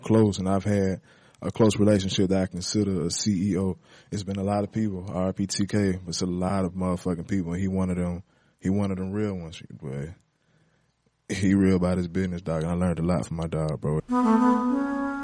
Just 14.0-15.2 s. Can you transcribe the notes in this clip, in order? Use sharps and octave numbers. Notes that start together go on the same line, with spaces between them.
B3
A3
B3
C#4